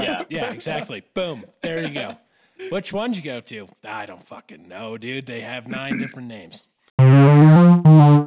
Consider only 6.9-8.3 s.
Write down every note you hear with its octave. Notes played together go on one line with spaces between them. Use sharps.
C3
C#3
D3
D#3
F3
D#3
D3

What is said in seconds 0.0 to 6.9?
Yeah. Yeah, exactly. Boom. There you go. Which one'd you go to? I don't fucking know, dude. They have nine different names.